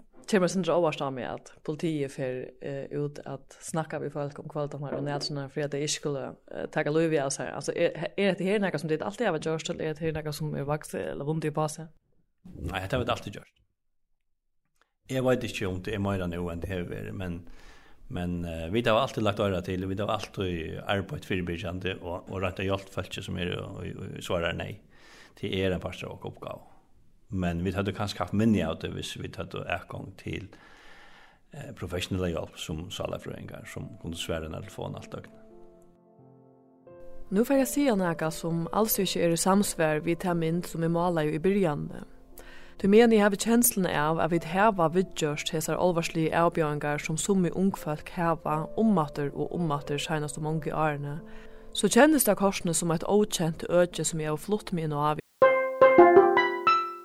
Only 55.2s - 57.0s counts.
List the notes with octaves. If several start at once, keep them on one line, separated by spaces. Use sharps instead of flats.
C5
C5
F4
G4
B5
E6